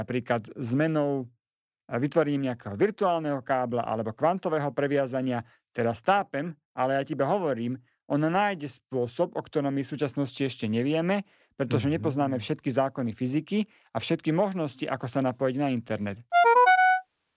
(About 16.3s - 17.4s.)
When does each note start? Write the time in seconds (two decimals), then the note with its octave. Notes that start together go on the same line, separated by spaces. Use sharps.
16.34 F5
16.45 A#4
16.55 B4
16.66 F#5
16.77 F#5